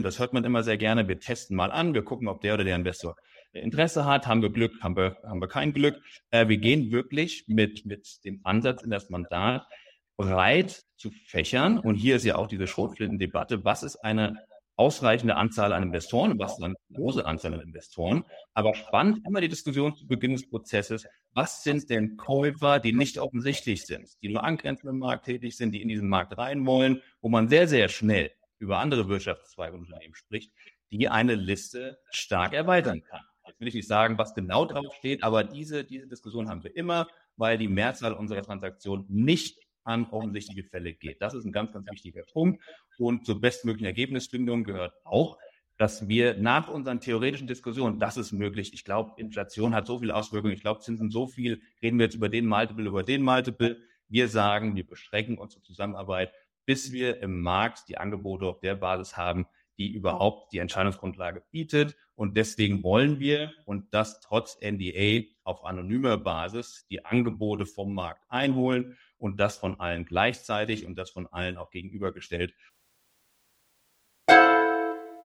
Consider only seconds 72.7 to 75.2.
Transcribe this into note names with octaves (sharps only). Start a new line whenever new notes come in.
E4 A4 C5 F5 F#5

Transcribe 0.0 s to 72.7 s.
Das hört man immer sehr gerne. Wir testen mal an, wir gucken, ob der oder der Investor Interesse hat. Haben wir Glück, haben wir, haben wir kein Glück. Äh, wir gehen wirklich mit, mit dem Ansatz in das Mandat breit zu fächern. Und hier ist ja auch diese Schrotflinten-Debatte. Was ist eine ausreichende Anzahl an Investoren, was dann große Anzahl an Investoren. Aber spannend immer die Diskussion zu Beginn des Prozesses, was sind denn Käufer, die nicht offensichtlich sind, die nur angrenzend im Markt tätig sind, die in diesen Markt rein wollen, wo man sehr, sehr schnell über andere Wirtschaftszweige Unternehmen spricht, die eine Liste stark erweitern kann. Jetzt will ich nicht sagen, was genau drauf steht, aber diese, diese Diskussion haben wir immer, weil die Mehrzahl unserer Transaktionen nicht an offensichtliche Fälle geht. Das ist ein ganz, ganz wichtiger Punkt. Und zur bestmöglichen Ergebnisfindung gehört auch, dass wir nach unseren theoretischen Diskussionen, das ist möglich. Ich glaube, Inflation hat so viele Auswirkungen. Ich glaube, Zinsen so viel. Reden wir jetzt über den Multiple, über den Multiple. Wir sagen, wir beschränken unsere Zusammenarbeit, bis wir im Markt die Angebote auf der Basis haben, die überhaupt die Entscheidungsgrundlage bietet. Und deswegen wollen wir, und das trotz NDA auf anonymer Basis, die Angebote vom Markt einholen und das von allen gleichzeitig und das von allen auch gegenübergestellt